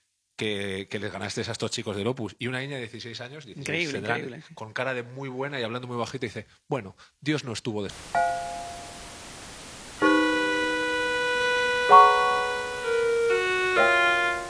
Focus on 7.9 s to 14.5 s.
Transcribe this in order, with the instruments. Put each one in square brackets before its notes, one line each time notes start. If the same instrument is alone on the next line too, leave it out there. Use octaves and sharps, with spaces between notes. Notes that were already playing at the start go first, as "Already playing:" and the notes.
[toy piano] C5 F5 G#5
[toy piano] D#4 G4 C5 [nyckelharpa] B4
[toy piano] G#4 C#5 F#5 A#5 C#6
[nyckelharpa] A#4
F#4
[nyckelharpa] F4 [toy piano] A#4 C#5 E5 G5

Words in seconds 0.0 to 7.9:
que, que les ganaste a estos chicos del Opus? Y una niña de 16 años, 16, Increíble, tendrán, increíble. con cara de muy buena y hablando muy bajito, dice, bueno, Dios no estuvo de